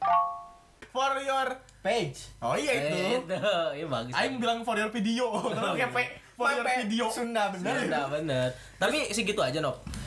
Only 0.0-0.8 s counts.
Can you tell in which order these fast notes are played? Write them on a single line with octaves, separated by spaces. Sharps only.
G5 D6 F5 A5 C#6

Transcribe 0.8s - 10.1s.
For your Page. Oh iya itu. Eh, Itu, iya bagus. Aing bilang for your video. Kalau FYP for your video. Sunda bener. Bener, bener. Tapi segitu aja, Nop.